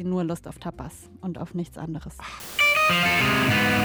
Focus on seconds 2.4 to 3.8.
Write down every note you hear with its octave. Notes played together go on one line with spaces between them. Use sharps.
D5
D#5
F3
F3 A4
C3 G#3
G#2 B3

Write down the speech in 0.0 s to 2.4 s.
nur Lust auf Tapas und auf nichts anderes. Ach,